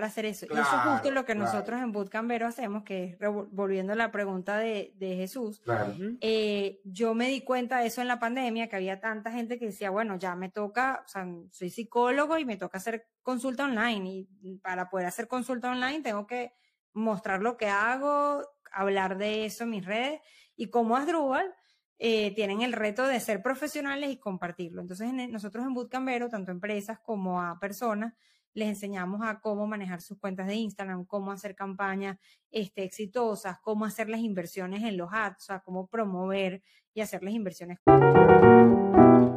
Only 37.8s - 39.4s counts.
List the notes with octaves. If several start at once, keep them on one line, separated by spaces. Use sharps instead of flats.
C#3 E4 G4
F#4 A#4
E3 G3 F#4 A#4
B4
F#4 A#4
A#2 F#4 A#4
G3
F#4
B2 E4 G4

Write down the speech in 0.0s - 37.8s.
hacer eso. y eso es justo lo que nosotros en Bootcampero hacemos, que es volviendo a la pregunta de, de Jesús. Eh, yo me di cuenta de eso en la pandemia, que había tanta gente que decía, bueno, ya me toca, o sea, soy psicólogo y me toca hacer consulta online. Y para poder hacer consulta online tengo que mostrar lo que hago, hablar de eso en mis redes. Y como Asdrúbal, eh, tienen el reto de ser profesionales y compartirlo. Entonces, nosotros en Bootcampero, tanto a empresas como a personas, les enseñamos a cómo manejar sus cuentas de Instagram, cómo hacer campañas este, exitosas, cómo hacer las inversiones en los ads, o sea, cómo promover y hacer las inversiones